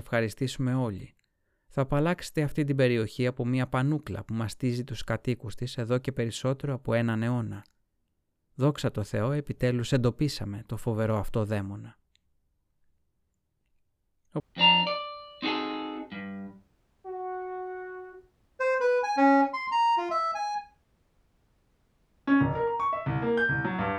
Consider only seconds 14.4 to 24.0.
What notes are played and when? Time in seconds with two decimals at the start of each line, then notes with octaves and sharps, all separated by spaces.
14.57 F2 C4 D4 A#5
14.87 D5
15.42 C4 D#4 F#4 G#4 A4
16.12 G2
17.06 F#4
18.60 C5
18.80 B4
19.03 G#5
19.17 C#4
19.53 C6
19.72 A#5
19.97 F4
20.11 E5
20.35 G#5
22.27 C#4
22.41 F1
22.55 A#4
22.67 A#5
22.80 C#6
22.93 E5
23.06 C2
23.22 A#3
23.37 G6
23.49 C2
23.65 F#3
23.79 G2